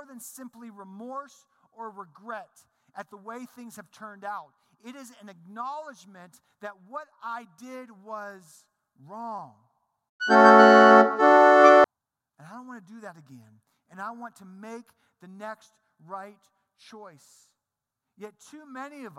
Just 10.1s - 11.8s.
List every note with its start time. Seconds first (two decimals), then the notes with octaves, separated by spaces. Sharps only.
10.21 F#6
10.29 A3 C#4 F#4 A4 G6
10.44 G6
10.59 F#6
11.18 D4 F#4 A4
11.64 D6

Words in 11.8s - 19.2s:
And I don't want to do that again. And I want to make the next right choice. Yet, too many of